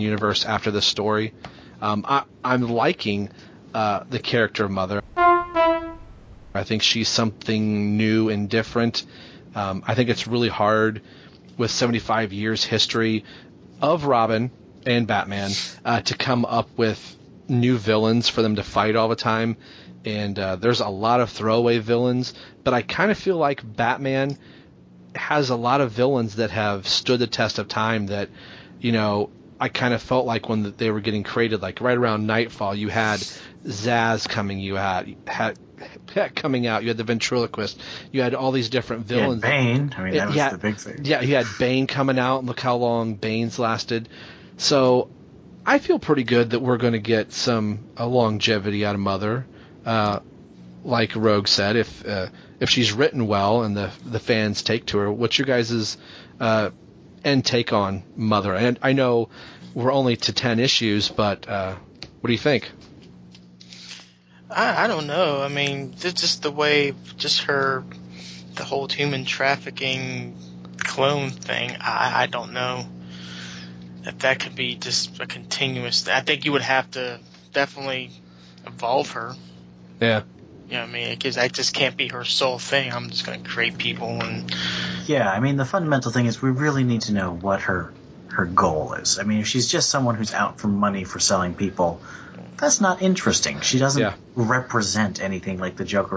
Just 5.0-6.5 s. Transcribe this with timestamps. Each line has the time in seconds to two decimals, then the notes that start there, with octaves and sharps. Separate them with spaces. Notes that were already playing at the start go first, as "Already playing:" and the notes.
5.17 F4
5.55 E4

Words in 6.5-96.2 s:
I think she's something new and different. Um, I think it's really hard with 75 years history of Robin and Batman uh, to come up with new villains for them to fight all the time. And uh, there's a lot of throwaway villains, but I kind of feel like Batman has a lot of villains that have stood the test of time that, you know, I kind of felt like when they were getting created, like right around Knightfall, you had Zsasz coming, you had, had coming out. You had the ventriloquist. You had all these different villains. Yeah, Bane. I mean, that was yeah, the big thing. Yeah, you had Bane coming out, and look how long Bane's lasted. So, I feel pretty good that we're going to get some a longevity out of Mother. Uh, like Rogue said, if uh, if she's written well and the the fans take to her, what's your guys' uh, end take on Mother? And I know we're only to ten issues, but uh, what do you think? I, I don't know. I mean, just the way, just her, the whole human trafficking clone thing. I, I don't know if that could be just a continuous. I think you would have to definitely evolve her. Yeah. You know what I mean? Because that just can't be her sole thing. I'm just going to create people and. Yeah, I mean, the fundamental thing is we really need to know what her her goal is. I mean, if she's just someone who's out for money for selling people, that's not interesting. She doesn't Yeah. represent anything like the Joker